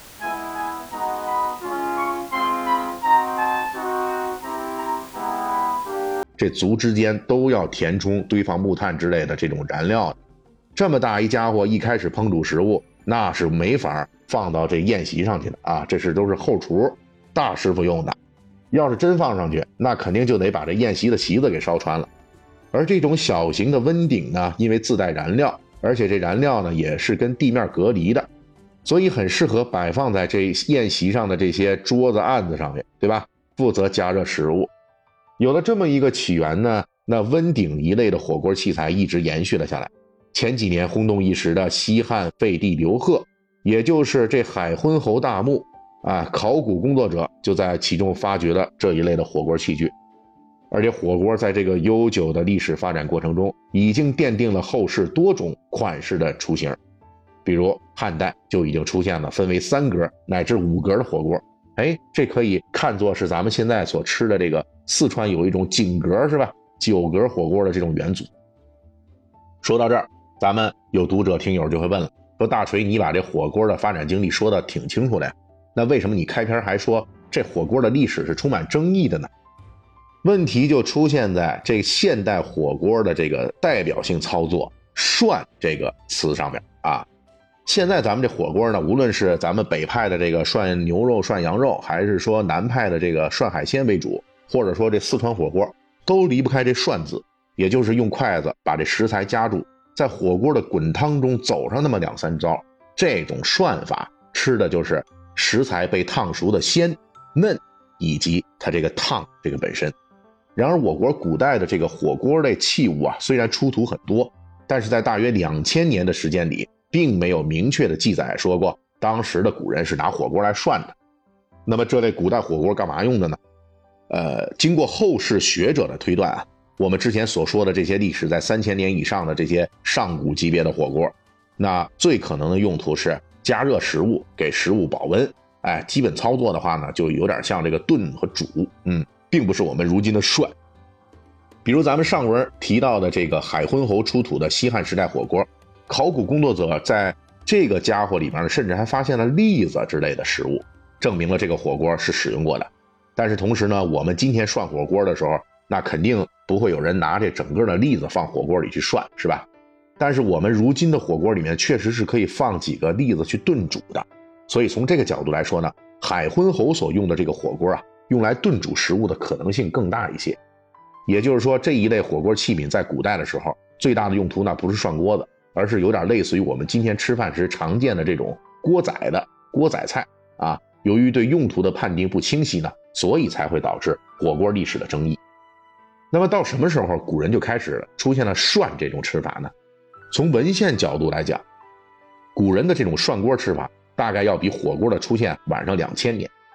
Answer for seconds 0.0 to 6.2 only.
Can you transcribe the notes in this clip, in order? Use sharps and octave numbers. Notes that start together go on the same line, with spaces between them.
G#3 B3 E4 G#5
G#5
G#3 B3 D#4 F#4 A#5
B5
G#3 C#4 F4
C#6
G#3 C4 F4 C6
B5
C4 D#4 F#4 A#5
A5
C4 D#4 F#4
C4 E4 G4 A#5
A#5
G#3 B3 E4 G4 A#5
B5
A#3 D4 G4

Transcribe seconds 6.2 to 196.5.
这足之间都要填充堆放木炭之类的这种燃料，这么大一家伙，一开始烹煮食物那是没法放到这宴席上去的啊！这是都是后厨大师傅用的，要是真放上去，那肯定就得把这宴席的席子给烧穿了。而这种小型的温鼎呢，因为自带燃料，而且这燃料呢也是跟地面隔离的，所以很适合摆放在这宴席上的这些桌子案子上面，对吧？负责加热食物。有了这么一个起源呢，那温鼎一类的火锅器材一直延续了下来。前几年轰动一时的西汉废帝刘贺，也就是这海昏侯大墓啊，考古工作者就在其中发掘了这一类的火锅器具。而且火锅在这个悠久的历史发展过程中，已经奠定了后世多种款式的雏形。比如汉代就已经出现了分为三格乃至五格的火锅。哎，这可以看作是咱们现在所吃的这个四川有一种井格是吧？九格火锅的这种元祖。说到这儿，咱们有读者听友就会问了：说大锤，你把这火锅的发展经历说的挺清楚的呀，那为什么你开篇还说这火锅的历史是充满争议的呢？问题就出现在这现代火锅的这个代表性操作“涮”这个词上面啊。现在咱们这火锅呢，无论是咱们北派的这个涮牛肉、涮羊肉，还是说南派的这个涮海鲜为主，或者说这四川火锅，都离不开这“涮”字，也就是用筷子把这食材夹住，在火锅的滚汤中走上那么两三招。这种涮法吃的就是食材被烫熟的鲜嫩，以及它这个烫这个本身。然而，我国古代的这个火锅类器物啊，虽然出土很多，但是在大约两千年的时间里。并没有明确的记载说过当时的古人是拿火锅来涮的。那么这类古代火锅干嘛用的呢？呃，经过后世学者的推断啊，我们之前所说的这些历史在三千年以上的这些上古级别的火锅，那最可能的用途是加热食物，给食物保温。哎，基本操作的话呢，就有点像这个炖和煮，嗯，并不是我们如今的涮。比如咱们上文提到的这个海昏侯出土的西汉时代火锅。考古工作者在这个家伙里面呢，甚至还发现了栗子之类的食物，证明了这个火锅是使用过的。但是同时呢，我们今天涮火锅的时候，那肯定不会有人拿这整个的栗子放火锅里去涮，是吧？但是我们如今的火锅里面确实是可以放几个栗子去炖煮的，所以从这个角度来说呢，海昏侯所用的这个火锅啊，用来炖煮食物的可能性更大一些。也就是说，这一类火锅器皿在古代的时候，最大的用途呢不是涮锅子。而是有点类似于我们今天吃饭时常见的这种锅仔的锅仔菜啊。由于对用途的判定不清晰呢，所以才会导致火锅历史的争议。那么到什么时候古人就开始出现了涮这种吃法呢？从文献角度来讲，古人的这种涮锅吃法大概要比火锅的出现晚上两千年，